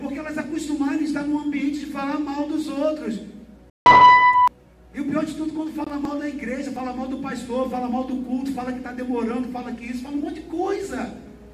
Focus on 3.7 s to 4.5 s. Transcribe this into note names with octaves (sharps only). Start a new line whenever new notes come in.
B5